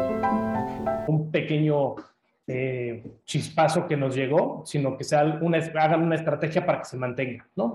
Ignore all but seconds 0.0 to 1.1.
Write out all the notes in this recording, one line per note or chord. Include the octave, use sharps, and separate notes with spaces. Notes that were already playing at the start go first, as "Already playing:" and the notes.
Already playing: F#3 C4 C5 E5
A3
G5 B5
A2
C3 F#5 A5
D2
E5 G5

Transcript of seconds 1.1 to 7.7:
un pequeño eh, chispazo que nos llegó, sino que sea una, hagan una estrategia para que se mantenga, ¿no?